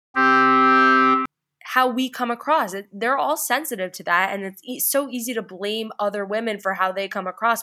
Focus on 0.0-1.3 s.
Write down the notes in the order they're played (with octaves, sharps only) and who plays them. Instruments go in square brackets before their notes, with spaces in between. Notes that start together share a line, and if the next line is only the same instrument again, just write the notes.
[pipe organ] C4 G4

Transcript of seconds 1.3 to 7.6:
how we come across. They're all sensitive to that, and it's e- so easy to blame other women for how they come across.